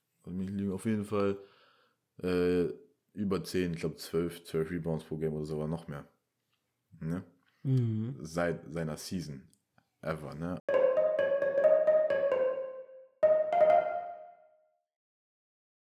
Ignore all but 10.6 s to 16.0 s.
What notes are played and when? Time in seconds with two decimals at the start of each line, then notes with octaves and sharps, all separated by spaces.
10.69 C#5
10.74 C5
10.97 D#5
11.19 C#5
11.42 C#5
11.58 C#5
11.64 D#5
11.87 D#5
12.10 C#5
12.32 C5
13.23 D#5
13.53 F5
13.61 D#5
13.70 F5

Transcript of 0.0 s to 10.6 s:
Auf jeden Fall äh, über 10, ich glaube 12, 12 Rebounds pro Game oder sogar noch mehr. Ne? Seit seiner Season ever, ne?